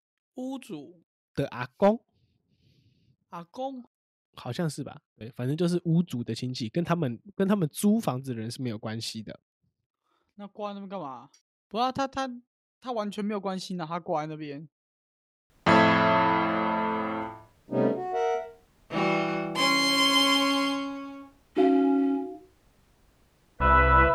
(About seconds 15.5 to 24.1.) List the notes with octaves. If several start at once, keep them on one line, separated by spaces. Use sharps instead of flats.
F2 A2 E5 B5 G#6
C3 G3 A3 B3 C#4 D#4
F#4
A#4 E5 F#5
E3 G3 F#4
C#4 C6
C#4 D#4 F#4 F5
C2 B4 E5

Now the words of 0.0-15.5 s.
屋主的阿公，阿公好像是吧？对，反正就是屋主的亲戚，跟他们跟他们租房子的人是没有关系的。那挂在那边干嘛？不啊，他他他完全没有关系呢，他挂在那边。